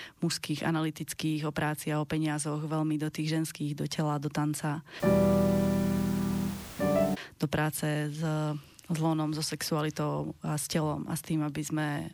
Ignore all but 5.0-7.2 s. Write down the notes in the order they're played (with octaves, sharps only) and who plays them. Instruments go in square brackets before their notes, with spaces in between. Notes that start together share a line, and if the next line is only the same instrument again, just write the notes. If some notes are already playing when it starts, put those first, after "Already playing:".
[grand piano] E2 B2 G3 D5
F#2 D3 G3 D5
E5